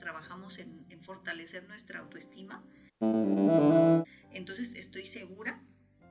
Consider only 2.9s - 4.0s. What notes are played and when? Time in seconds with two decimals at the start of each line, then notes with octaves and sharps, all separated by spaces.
3.01 A2
3.13 A2
3.24 G2
3.35 G2
3.48 E3
3.59 D3
3.71 E3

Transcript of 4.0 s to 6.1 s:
entonces estoy segura